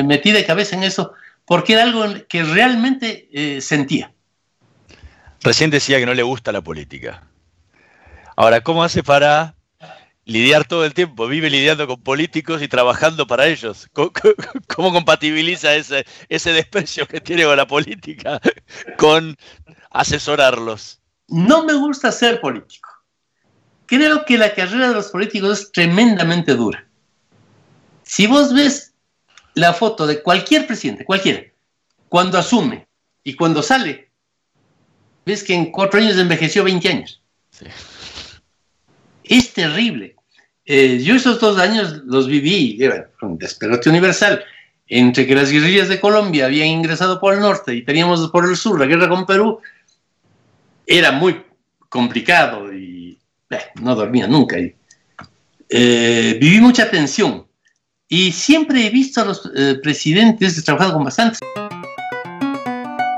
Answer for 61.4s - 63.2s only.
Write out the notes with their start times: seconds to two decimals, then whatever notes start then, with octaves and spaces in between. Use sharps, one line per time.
61.42 C5
61.56 G#3
61.71 F3
61.83 C#5
61.98 F#5
62.12 B4
62.25 F3
62.41 C#4
62.54 C#5
62.66 B3
62.84 D4
62.99 F#5